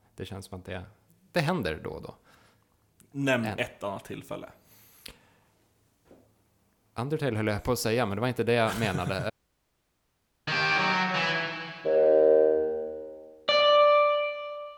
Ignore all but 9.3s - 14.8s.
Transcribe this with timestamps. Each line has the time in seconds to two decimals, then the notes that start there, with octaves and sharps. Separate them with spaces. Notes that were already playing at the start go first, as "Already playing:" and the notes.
10.48 D#3 G4
10.78 F#3
11.15 E3
11.86 D#2
13.49 D5